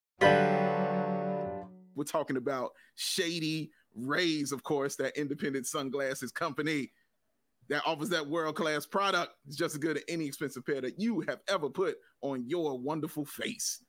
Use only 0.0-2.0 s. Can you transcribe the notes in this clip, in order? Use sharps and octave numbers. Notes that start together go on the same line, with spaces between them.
D3 F#3 G3 D4 F4 B4 G5 B5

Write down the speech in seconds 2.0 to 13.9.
We're talking about Shady Rays, of course, that independent sunglasses company that offers that world class product. It's just as good as any expensive pair that you have ever put on your wonderful face.